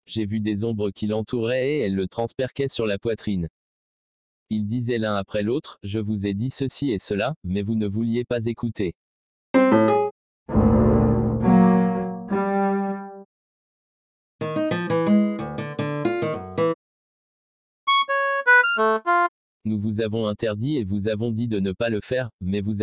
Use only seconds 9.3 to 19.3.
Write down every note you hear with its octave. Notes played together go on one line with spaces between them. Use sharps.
C4
A2
G#4
G#1 D2 A#2
F#3 A#3
G3
D#3
D#4
F3
E3
G#3
D2
D3
D3
F4
D#3
F#2
E3
C#6
C#5
B4
F6
A3
F4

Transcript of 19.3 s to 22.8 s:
Nous vous avons interdit et vous avons dit de ne pas le faire, mais vous